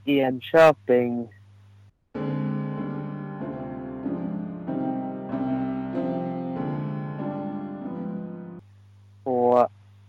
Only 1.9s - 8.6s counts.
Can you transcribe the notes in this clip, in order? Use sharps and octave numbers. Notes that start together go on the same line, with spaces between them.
D#2 D3 G#3 C4
D#2 D3 G3
D2 C3 G3 C4 F4
G#2 F3 G#3 D4 F4
C3 D#3 G3 C4 D#4
C2 C3 G3
C3 F3 C4 F4
D#2 D3 G#3
G#2 G3 D4 F4
G#2 F3 B3